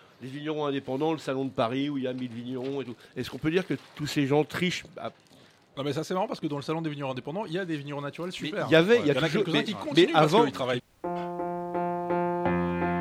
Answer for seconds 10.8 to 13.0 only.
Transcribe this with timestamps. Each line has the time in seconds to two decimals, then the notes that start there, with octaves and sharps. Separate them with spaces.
11.04 F3
11.39 F3
11.74 F3
12.10 F3
12.46 F2
12.81 F3